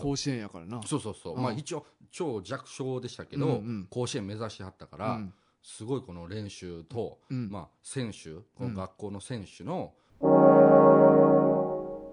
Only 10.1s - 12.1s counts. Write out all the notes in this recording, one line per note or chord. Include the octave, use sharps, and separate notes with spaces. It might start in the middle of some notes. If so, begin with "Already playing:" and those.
D#3 F#3 G#3 C#4